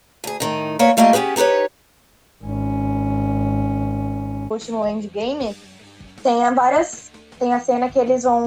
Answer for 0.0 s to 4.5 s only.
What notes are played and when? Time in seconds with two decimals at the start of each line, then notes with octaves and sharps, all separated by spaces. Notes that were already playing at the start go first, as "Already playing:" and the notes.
0.24 D2 G#4
0.40 A2 D#3 D#4
0.79 A#3 B3 B4 C#5 D5
0.97 G3 A3 A#3 F4 D#5
1.13 B3 C#4 G4 G#4 B4
1.36 B3 D#4 G4 B4 C#5
2.43 G#1 C#4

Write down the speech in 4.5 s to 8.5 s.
último Endgame, tem várias. Tem a cena que eles vão